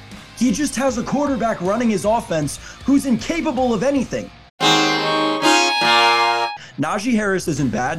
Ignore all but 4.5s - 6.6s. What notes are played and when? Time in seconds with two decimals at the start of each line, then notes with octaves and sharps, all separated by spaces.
4.61 D#2 G#3 C4 F#4
5.00 D#4 C#6
5.42 C#4 D#4 F4 G#5 A#5
5.81 A#2 A#3